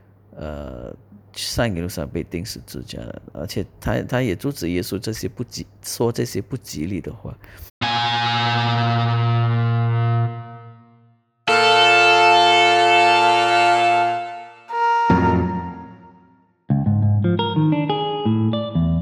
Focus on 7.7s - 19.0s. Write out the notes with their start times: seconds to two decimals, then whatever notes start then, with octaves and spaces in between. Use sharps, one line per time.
7.82 A#2 G#5
11.48 A#2 A4 F5
14.72 A#4
15.10 F2 A2 F#3
16.70 C#2
16.86 G#2
17.02 G#2
17.24 F3
17.39 A#4
17.56 D#3
17.72 D4
17.90 G#4
18.25 A2
18.53 D5
18.75 E2